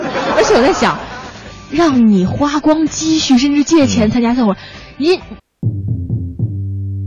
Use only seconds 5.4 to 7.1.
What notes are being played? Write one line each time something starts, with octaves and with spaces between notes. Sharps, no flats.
G2
F2
G2
F2
G2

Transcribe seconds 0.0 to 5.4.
而且我在想，让你花光积蓄，甚至借嗯钱参加散伙，你